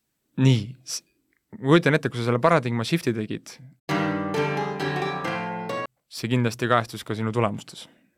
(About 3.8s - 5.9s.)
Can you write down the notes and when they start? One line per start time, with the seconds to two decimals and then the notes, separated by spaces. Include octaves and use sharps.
3.89 G2 D#3 G3
4.34 F2 D3 G3 A4
4.57 G#4
4.80 F2 D3 F#3 G4
4.96 F#4
5.02 G4
5.24 A2 F3 C5
5.69 B2 C#5